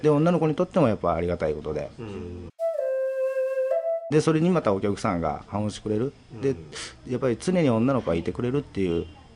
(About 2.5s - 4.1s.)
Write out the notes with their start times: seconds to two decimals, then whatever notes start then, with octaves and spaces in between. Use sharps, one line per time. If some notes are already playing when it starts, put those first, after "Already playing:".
2.59 E5
2.74 D5
2.78 C5
3.71 E5